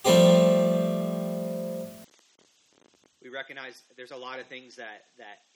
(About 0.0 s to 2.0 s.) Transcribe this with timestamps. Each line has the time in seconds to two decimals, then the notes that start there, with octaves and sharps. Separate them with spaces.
0.05 F3 G3 A3 C4 G4